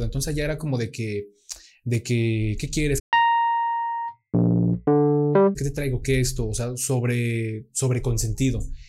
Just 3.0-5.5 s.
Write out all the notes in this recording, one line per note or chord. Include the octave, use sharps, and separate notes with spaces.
A#5
A#1
D3
G3